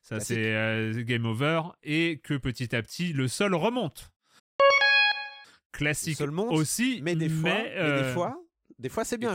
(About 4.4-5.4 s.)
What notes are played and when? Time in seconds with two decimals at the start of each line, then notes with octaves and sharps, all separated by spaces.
4.60 C#5
4.70 C#6
4.81 G#5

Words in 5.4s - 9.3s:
Classique Le sol monte, aussi, Mais des fois, mais euh, des fois, des fois c'est bien.